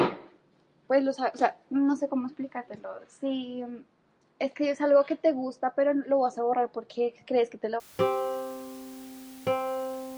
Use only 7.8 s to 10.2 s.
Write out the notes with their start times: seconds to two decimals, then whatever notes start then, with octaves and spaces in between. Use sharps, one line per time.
7.99 C4 G4
9.47 C4